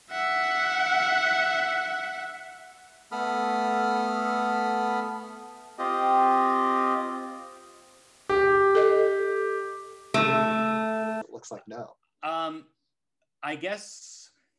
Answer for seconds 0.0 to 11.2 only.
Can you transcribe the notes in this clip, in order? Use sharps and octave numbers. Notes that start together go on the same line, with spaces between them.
E5 F#5
A3 B3 A4 B5 D#6 F6
C4 F4 G4 D#5
G4
A4 D#5
A3